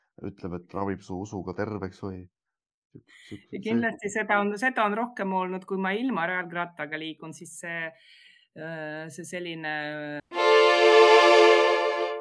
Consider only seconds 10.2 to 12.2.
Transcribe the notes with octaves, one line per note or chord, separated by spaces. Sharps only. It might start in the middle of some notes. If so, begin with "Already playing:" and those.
F4 A4 C5 D5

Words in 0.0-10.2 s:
ütleb, et ravib su usuga terveks või? kindlasti seda on, seda on rohkem olnud, kui ma ilma jalgrattaga liigun, siis see, äh, see selline